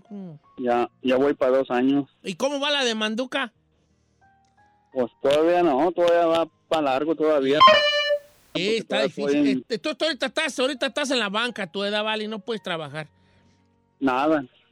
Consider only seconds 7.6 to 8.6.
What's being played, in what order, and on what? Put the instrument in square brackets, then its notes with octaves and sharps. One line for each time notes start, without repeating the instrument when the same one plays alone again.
[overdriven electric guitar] C6
D#5
D5